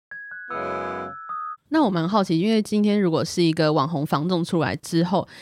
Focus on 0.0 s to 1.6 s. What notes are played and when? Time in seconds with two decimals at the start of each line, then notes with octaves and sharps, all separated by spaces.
0.11 G#6
0.31 F#6
0.50 F#2 C#3 G#3 B3 E4 E6
1.29 D#6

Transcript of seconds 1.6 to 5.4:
那我蛮好奇，因为今天如果是一个网红房仲出来之后，